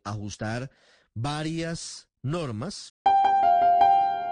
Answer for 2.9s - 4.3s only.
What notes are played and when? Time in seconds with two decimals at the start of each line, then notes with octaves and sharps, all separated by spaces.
3.06 G5
3.24 G5
3.43 F5
3.62 F5
3.81 G5